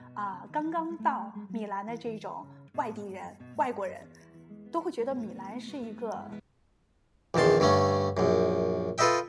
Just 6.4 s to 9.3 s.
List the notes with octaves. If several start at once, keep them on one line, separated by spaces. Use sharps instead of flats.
A#1 E2 D#3 A5 C6
G2 D3 A3 C#4
A#1 F#2
F4 A4 B4 D#5 E5 G5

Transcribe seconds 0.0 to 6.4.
啊刚刚到米兰的这种外地人、外国人，都会觉得米兰是一个